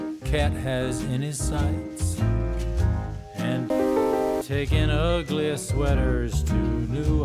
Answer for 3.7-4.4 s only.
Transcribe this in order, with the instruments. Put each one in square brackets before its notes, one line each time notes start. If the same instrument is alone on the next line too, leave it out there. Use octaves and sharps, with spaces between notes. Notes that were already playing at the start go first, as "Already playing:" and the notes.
Already playing: [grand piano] C4 [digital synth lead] D#4
[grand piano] G4
A4
G4